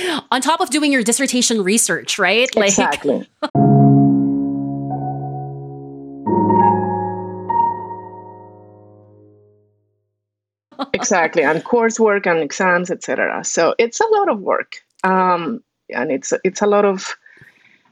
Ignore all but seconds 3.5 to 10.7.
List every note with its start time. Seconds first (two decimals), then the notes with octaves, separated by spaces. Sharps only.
3.55 C#2 C#3 G#3 F5
4.90 F#5
6.26 G#2 F#3 A#5
6.49 A#5
6.61 G#5
7.49 A#5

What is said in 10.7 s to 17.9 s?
exactly. And coursework and exams, etc. So it's a lot of work. Um, and it's it's a lot of